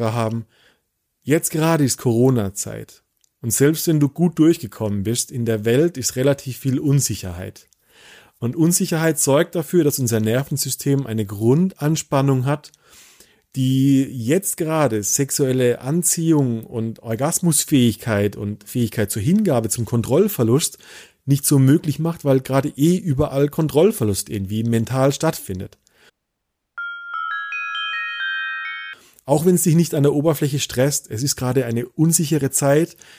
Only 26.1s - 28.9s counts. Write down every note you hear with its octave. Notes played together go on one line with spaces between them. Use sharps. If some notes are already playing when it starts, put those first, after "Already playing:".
F6
E6
G#6
D#7
G7
A#6
G6
C#7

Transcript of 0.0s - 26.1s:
haben. Jetzt gerade ist Corona-Zeit. Und selbst wenn du gut durchgekommen bist, in der Welt ist relativ viel Unsicherheit. Und Unsicherheit sorgt dafür, dass unser Nervensystem eine Grundanspannung hat, die jetzt gerade sexuelle Anziehung und Orgasmusfähigkeit und Fähigkeit zur Hingabe zum Kontrollverlust nicht so möglich macht, weil gerade eh überall Kontrollverlust irgendwie mental stattfindet.